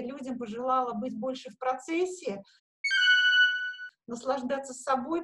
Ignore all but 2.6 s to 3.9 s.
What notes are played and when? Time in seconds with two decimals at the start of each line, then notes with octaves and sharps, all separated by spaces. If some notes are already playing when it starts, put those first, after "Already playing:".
2.84 C#7
2.91 G6
2.97 F#6